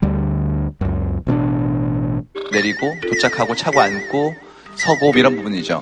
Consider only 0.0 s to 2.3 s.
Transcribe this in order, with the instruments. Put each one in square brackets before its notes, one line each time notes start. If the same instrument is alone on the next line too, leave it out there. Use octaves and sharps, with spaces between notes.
[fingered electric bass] D2 D3 G3
C#2 F#2
A1 B2 C#4 D4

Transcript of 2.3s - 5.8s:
내리고 도착하고 차고 앉고 서고 뭐 이런 부분이죠.